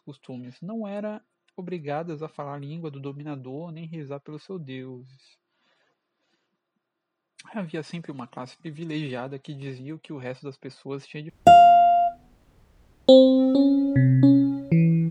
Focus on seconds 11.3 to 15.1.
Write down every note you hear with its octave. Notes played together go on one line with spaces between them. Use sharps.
F5
C4
C#4
C3
C#4
E3